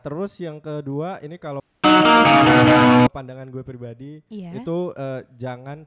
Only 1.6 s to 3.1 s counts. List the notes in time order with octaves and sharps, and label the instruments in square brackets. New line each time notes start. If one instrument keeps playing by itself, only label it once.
[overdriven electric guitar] F#3 [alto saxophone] D#4
[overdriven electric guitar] A#3
C#3
B2
B2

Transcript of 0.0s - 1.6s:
terus yang kedua ini kalau